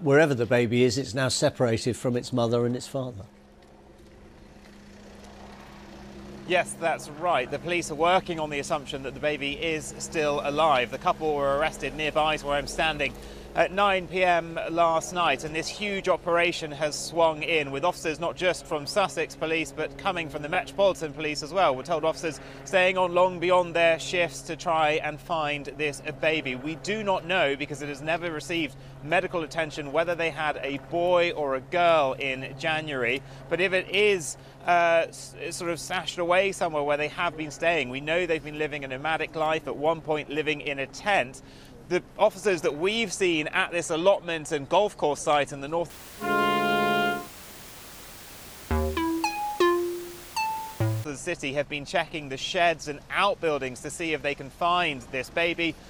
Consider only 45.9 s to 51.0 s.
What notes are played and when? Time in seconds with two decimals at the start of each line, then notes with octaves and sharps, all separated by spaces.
46.21 D2 G#3 F4
48.71 D#2
48.97 E4
49.24 G#5
49.60 F4
50.36 A5
50.80 A2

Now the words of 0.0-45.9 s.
wherever the baby is, it's now separated from its mother and its father. Yes, that's right. The police are working on the assumption that the baby is still alive. The couple were arrested nearby to where I'm standing at 9 pm last night, and this huge operation has swung in with officers not just from Sussex Police but coming from the Metropolitan Police as well. We're told officers staying on long beyond their shifts to try and find this baby. We do not know because it has never received medical attention whether they had a boy or a girl in January, but if it is uh, sort of stashed away somewhere where they have been staying. We know they've been living a nomadic life, at one point living in a tent the officers that we've seen at this allotment and golf course site in the north